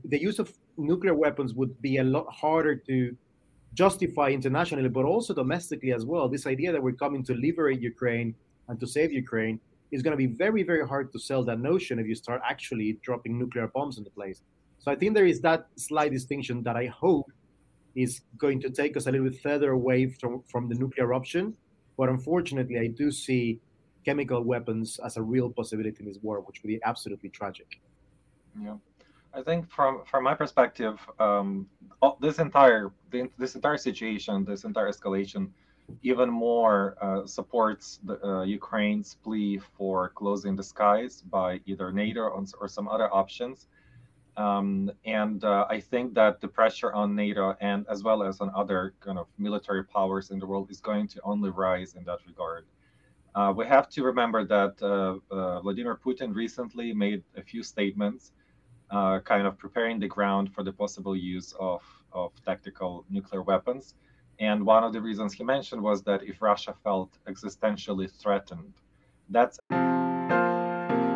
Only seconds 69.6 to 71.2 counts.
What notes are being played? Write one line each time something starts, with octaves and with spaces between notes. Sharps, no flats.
C3 F3 C4
F3 A#3 F4 C5
C3 F3 A#3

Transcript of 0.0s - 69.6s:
the use of nuclear weapons would be a lot harder to justify internationally, but also domestically as well. This idea that we're coming to liberate Ukraine and to save Ukraine is going to be very, very hard to sell that notion if you start actually dropping nuclear bombs into place. So I think there is that slight distinction that I hope is going to take us a little bit further away from, from the nuclear option. But unfortunately, I do see chemical weapons as a real possibility in this war, which would be absolutely tragic. Yeah. I think from from my perspective, um, this entire this entire situation, this entire escalation, even more uh, supports the, uh, Ukraine's plea for closing the skies by either NATO or, some other options. Um, and uh, I think that the pressure on NATO and as well as on other kind of military powers in the world is going to only rise in that regard. Uh, we have to remember that uh, uh, Vladimir Putin recently made a few statements uh, kind of preparing the ground for the possible use of, of tactical nuclear weapons. And one of the reasons he mentioned was that if Russia felt existentially threatened, that's